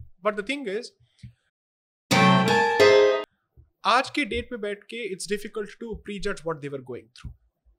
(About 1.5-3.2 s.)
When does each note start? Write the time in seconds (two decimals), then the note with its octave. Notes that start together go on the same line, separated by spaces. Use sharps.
2.11 A2 C3 F#3 A3 G5
2.48 A#4 G#5 A5
2.80 D#4 G#4 C5 E5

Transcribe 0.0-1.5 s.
बट द थिंग इज़